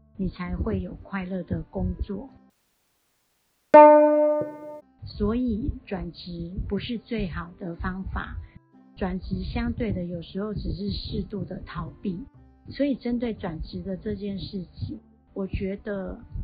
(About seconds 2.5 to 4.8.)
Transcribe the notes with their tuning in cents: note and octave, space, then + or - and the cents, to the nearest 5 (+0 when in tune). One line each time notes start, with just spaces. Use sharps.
D4 +35